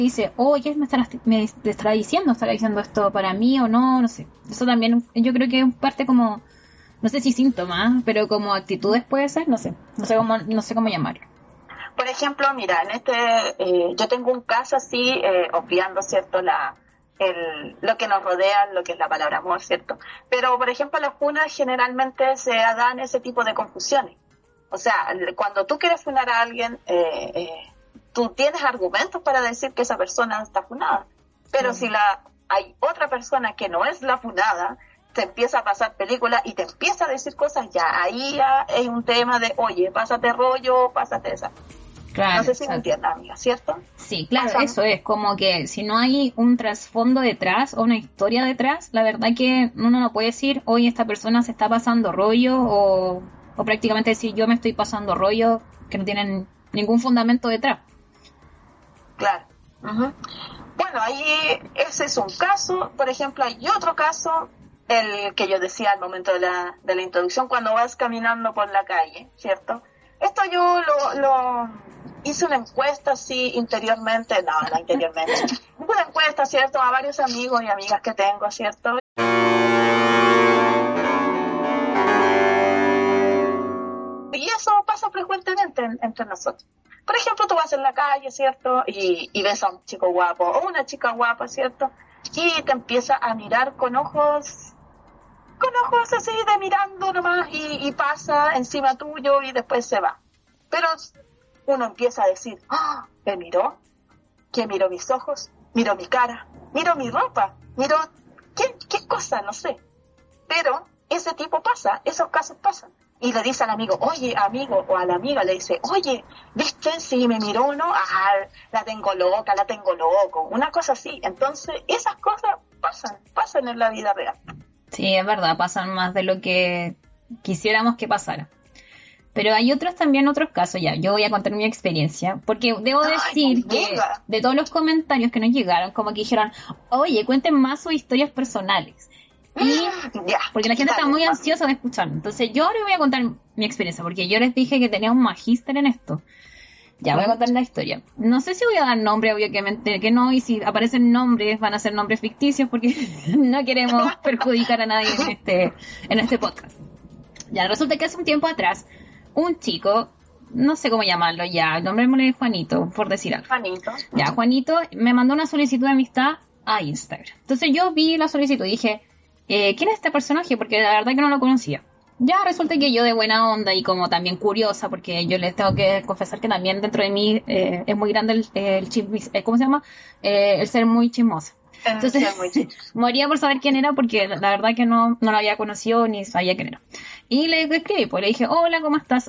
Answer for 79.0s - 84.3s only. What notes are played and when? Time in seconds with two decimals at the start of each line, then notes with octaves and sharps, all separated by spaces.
79.18 A#2 F#3
79.42 D3
79.64 D3
79.88 B3
80.10 F#3
80.33 D3
80.57 D3
80.79 B3
80.94 F2
81.02 F#2 F#3
81.25 D3
81.33 F2
81.48 D3
81.64 F#2
81.71 B3
81.94 G2 F#3
82.06 G#2
82.17 G2 D3
82.39 D3
82.63 B3
82.86 C#3
83.09 G3
83.31 F#2